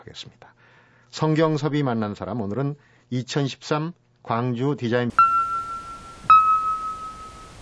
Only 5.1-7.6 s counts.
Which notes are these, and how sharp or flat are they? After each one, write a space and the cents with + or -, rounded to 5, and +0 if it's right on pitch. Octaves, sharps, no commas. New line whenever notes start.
E6 +45
E6 -45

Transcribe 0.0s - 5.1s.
하겠습니다. 성경섭이 만난 사람 오늘은 2013 광주 디자인